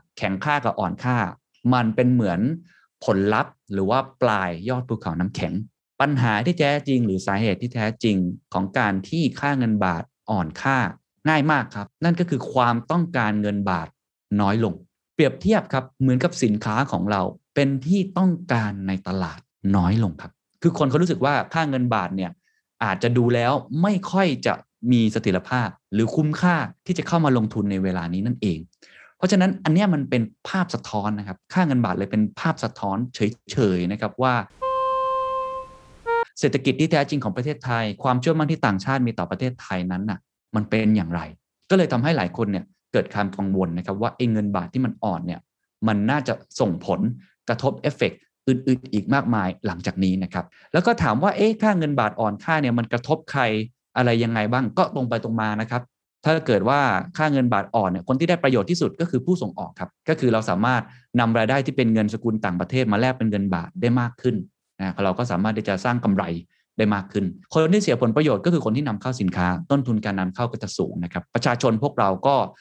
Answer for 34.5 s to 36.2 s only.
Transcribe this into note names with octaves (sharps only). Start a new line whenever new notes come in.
C5
A#4